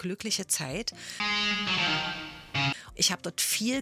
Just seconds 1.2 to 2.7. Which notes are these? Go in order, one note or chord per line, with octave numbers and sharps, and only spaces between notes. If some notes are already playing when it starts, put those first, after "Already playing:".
Already playing: G#3
F#3
F3
D#3
C#3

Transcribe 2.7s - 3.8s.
Ich habe dort viel